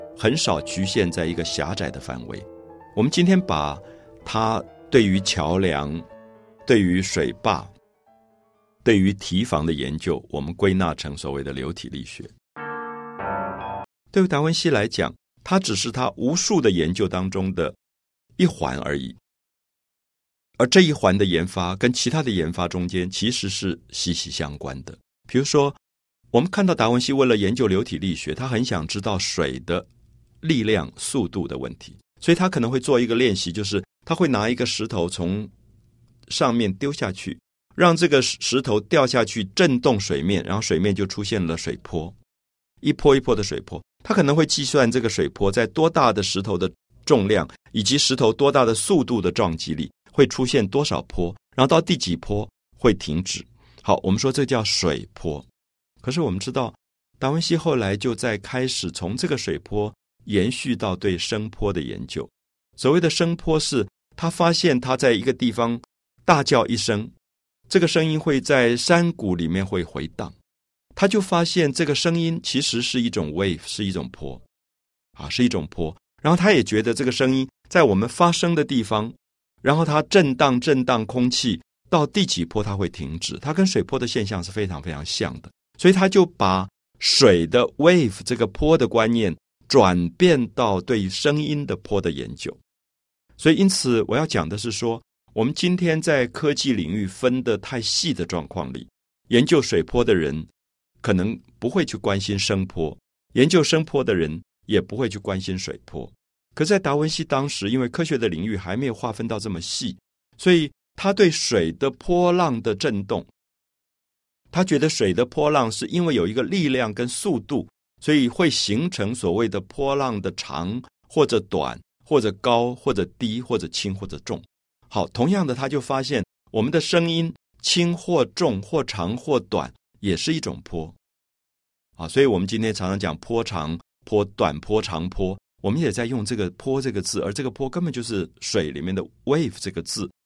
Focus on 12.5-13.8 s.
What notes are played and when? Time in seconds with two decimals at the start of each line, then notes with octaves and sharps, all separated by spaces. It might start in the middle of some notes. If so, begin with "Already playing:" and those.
12.56 D3 A#3 A4
13.19 C#2 G2 F#3 G3 C#4
13.58 G2 B2 G#5